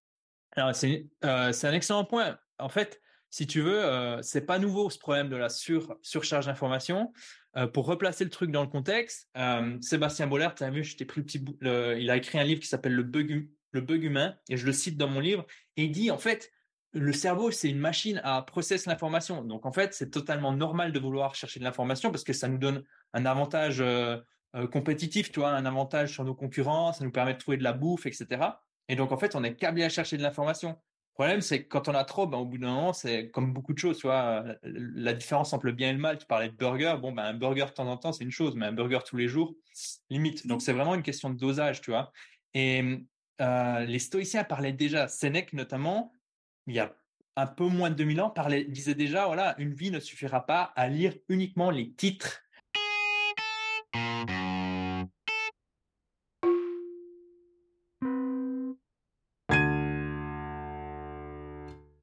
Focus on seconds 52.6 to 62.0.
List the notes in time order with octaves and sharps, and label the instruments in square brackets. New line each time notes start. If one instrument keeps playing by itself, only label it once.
[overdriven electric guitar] G#4
A4
A#2
F#2
A4
[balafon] F4
[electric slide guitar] C4 B4
[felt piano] D2 G#6 D#7